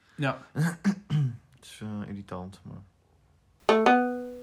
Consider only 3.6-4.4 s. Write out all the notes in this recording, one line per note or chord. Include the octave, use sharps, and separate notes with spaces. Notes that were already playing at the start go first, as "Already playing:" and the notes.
A3
B3